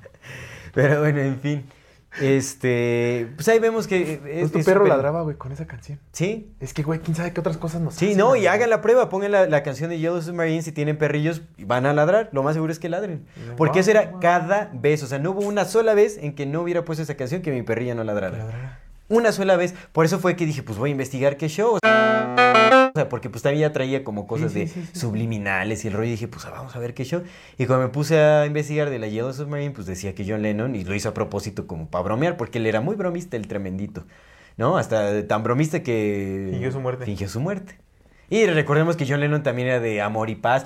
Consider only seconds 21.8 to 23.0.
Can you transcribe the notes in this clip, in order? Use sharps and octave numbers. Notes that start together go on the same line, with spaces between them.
B2 A3
B3
A3
C4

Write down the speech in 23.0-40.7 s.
sea, porque pues también ya traía como cosas sí, de sí, sí, sí. subliminales y el rollo, y dije, pues ah, vamos a ver qué show. Y cuando me puse a investigar de la Yellow Submarine, pues decía que John Lennon, y lo hizo a propósito como para bromear, porque él era muy bromista, el tremendito, ¿no? Hasta tan bromista que... Fingió su muerte. Fingió su muerte. Y recordemos que John Lennon también era de amor y paz.